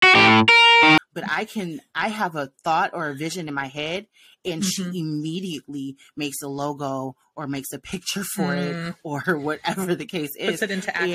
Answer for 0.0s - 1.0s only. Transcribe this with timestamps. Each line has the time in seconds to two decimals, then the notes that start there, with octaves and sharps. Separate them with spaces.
0.03 F#4
0.15 A2 G4
0.49 A#4
0.83 D#3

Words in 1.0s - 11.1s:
But I can, I have a thought or a vision in my head, and Mhm. she immediately makes a logo or makes a picture for it Mm. or whatever the case is, Puts it into action.